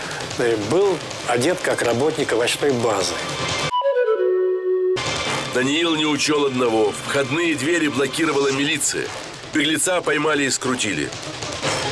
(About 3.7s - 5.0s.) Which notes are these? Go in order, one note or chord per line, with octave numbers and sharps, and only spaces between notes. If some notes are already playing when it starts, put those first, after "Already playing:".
B5
C#5
B4
A4
F#4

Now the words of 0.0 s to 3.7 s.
Э, Был одет как работник овощной базы.